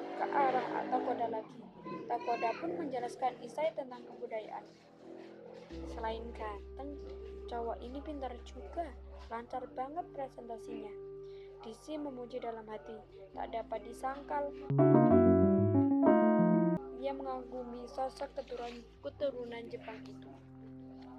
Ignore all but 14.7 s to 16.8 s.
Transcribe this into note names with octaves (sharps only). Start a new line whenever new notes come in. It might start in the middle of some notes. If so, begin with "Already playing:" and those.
Already playing: C#3
D4 E4 F#4
A#3 D#4 F4
F#2 E4 F#4
F#2
G3
G#2
C#4
C#4
E4
A3 D#4 F4
A3
F3
E4